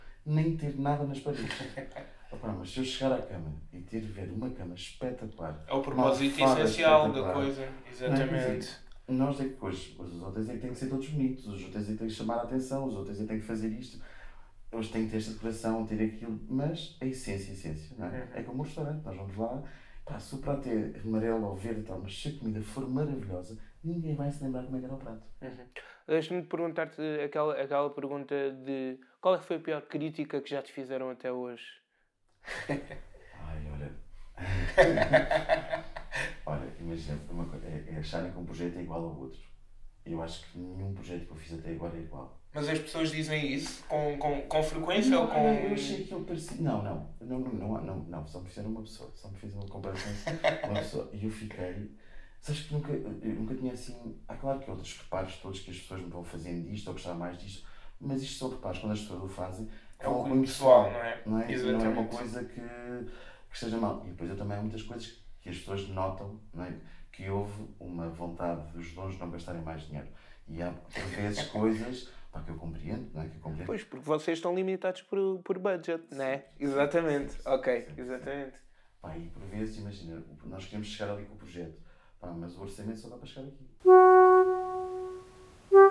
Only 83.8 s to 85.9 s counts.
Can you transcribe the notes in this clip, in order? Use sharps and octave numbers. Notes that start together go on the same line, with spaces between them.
F#4
G4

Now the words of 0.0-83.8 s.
nem ter nada nas paredes. Opa, mas se eu chegar à cama e ter ver uma cama espetacular, É o propósito essencial da coisa, quer exatamente. nós é que hoje, os hotéis é que têm que ser todos bonitos, os hotéis é que têm que chamar a atenção, os hotéis é que têm que fazer isto, eles têm que ter esta decoração, ter aquilo, mas a essência, a essência, não é? Uhum. É como um restaurante, nós vamos lá, pá, se o prato é amarelo ou verde e tal, mas se a comida for maravilhosa, ninguém vai se lembrar como é que era o prato. Uhum. Deixa-me perguntar-te aquela, aquela pergunta de qual é que foi a pior crítica que já te fizeram até hoje? Ai, olha. olha, imagina, uma coisa, é, é acharem que um projeto é igual ao outro. Eu acho que nenhum projeto que eu fiz até agora é igual. Mas as pessoas dizem isso com, com, com frequência não, ou com. Eu achei que ele parecia. Não, não, não, não, não, não, não, só me fizeram uma pessoa, só me fez uma comparação uma pessoa. E eu fiquei. Sabes que nunca, eu nunca tinha assim. Há claro que outros reparos todos que as pessoas me vão fazendo disto ou gostar mais disto, mas isto são reparos quando as pessoas o fazem. É um cunho pessoal, não é? Não é, Exatamente. não é uma coisa que, que esteja mal. E depois eu também há muitas coisas que as pessoas notam, não é? que houve uma vontade dos donos de não gastarem mais dinheiro. E há, por vezes, coisas pá, que eu compreendo, não é? Que eu compreendo. Pois, porque vocês estão limitados por, por budget, não é? Exatamente. Sim, ok, sim, exatamente. Pá, e por vezes, imagina, nós queremos chegar ali com o projeto, pá, mas o orçamento só dá para chegar aqui.